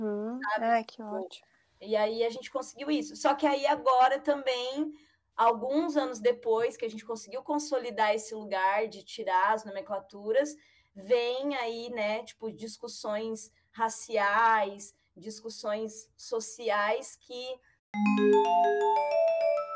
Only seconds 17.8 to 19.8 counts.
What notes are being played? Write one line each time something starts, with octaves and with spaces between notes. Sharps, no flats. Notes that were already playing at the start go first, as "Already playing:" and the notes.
G#3
C4
G#4
A5
F5
G#4
A5
D5
E5
E5
D5
E6